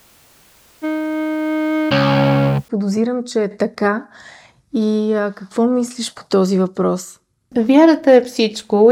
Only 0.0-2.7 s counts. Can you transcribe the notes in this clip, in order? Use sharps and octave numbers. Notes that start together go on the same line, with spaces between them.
D#4
C#2 C#4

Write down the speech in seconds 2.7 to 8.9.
Подозирам, че е така. И а, какво мислиш по този въпрос? Вярата е всичко